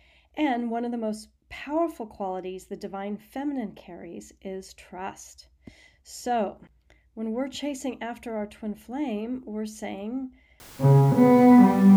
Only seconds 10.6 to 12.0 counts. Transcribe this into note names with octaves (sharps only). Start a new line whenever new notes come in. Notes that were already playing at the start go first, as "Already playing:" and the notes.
C#3
B3
G3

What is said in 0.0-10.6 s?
And one of the most powerful qualities the divine feminine carries is trust. So, when we're chasing after our twin flame, we're saying